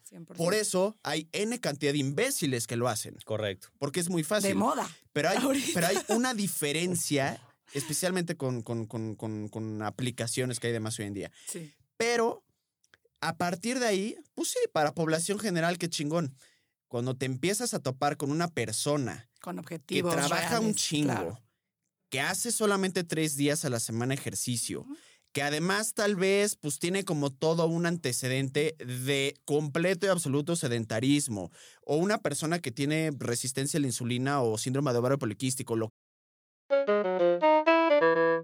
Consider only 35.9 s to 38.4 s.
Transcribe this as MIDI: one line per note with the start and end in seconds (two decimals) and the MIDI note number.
36.72 36.82 61
36.88 37.02 56
37.04 37.16 54
37.19 37.34 53
37.42 37.59 63
37.67 37.86 64
37.90 37.99 62
38.01 38.12 52
38.15 38.36 52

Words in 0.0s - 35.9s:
100%. Por eso hay N cantidad de imbéciles que lo hacen, Correcto. porque es muy fácil. De moda. Pero hay, Ahorita. pero hay una diferencia, especialmente con, con- con- con- con aplicaciones que hay demás hoy en día. Sí. Pero a partir de ahí, pues sí, para población general, qué chingón. Cuando te empiezas a topar con una persona Con que objetivos. trabaja un chingo, claro. que hace solamente tres días a la semana ejercicio, que además tal vez pues tiene como todo un antecedente de completo y absoluto sedentarismo, o una persona que tiene resistencia a la insulina o síndrome de ovario poliquístico, lo